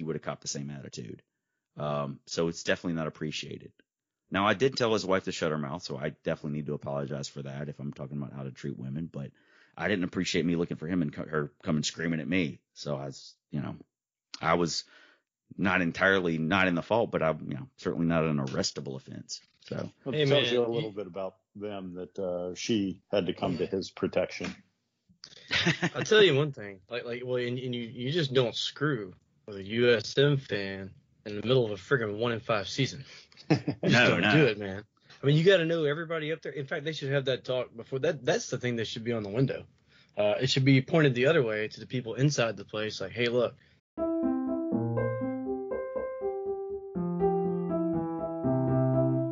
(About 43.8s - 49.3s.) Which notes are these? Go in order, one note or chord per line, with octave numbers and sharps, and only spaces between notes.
E4
C4
E4
A#2
C5
C4
G4
C5
C5
G4
G4
G4
F3
G4
F3
E4
E3
E4
C3
C3
E4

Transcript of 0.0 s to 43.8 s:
he would have caught the same attitude. Um, so it's definitely not appreciated. Now I did tell his wife to shut her mouth, so I definitely need to apologize for that if I'm talking about how to treat women. But I didn't appreciate me looking for him and co- her coming screaming at me. So I was, you know, I was not entirely not in the fault, but I'm, you know, certainly not an arrestable offense. So Well, Hey, it tells you a little bit about them that uh, she had to come to his protection. I'll tell you one thing. Like, like, well, and, and you, you just don't screw with a USM fan in the middle of a friggin' one in five season. You just No, don't no. do it, man. I mean, you got to know everybody up there. In fact, they should have that talk before. That that's the thing that should be on the window. Uh, it should be pointed the other way to the people inside the place. Like, hey, look,